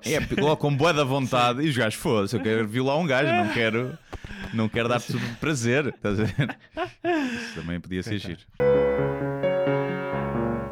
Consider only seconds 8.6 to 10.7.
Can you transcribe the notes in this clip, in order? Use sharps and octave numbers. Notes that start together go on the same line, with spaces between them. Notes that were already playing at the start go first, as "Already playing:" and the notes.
Already playing: C#2 B4
C#3
C#3
C#3
F#3 C#5
C#3
F#3
C#2
A#2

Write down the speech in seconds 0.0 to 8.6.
É, logo com boa da vontade. E os gajos, foda-se, eu quero violar um gajo, não quero, não quero dar-te prazer. Estás a ver? Isso também podia ser giro.